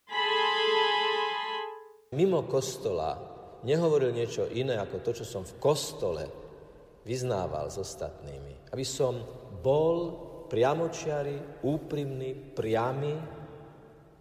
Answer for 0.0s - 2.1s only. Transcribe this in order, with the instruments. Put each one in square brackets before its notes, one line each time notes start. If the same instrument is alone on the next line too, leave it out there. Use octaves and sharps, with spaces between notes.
[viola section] G#4 A4 G#5 A5 B5 C6